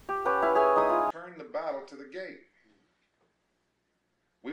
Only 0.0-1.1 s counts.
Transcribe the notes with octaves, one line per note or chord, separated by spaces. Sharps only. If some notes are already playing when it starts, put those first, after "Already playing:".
G4
C#4 G4 B4 F#5
E4 F5
G#4 C#5 E5 G#5
G#3 D#4 E4 D#6
F4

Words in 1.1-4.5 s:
turn the battle to the gate. We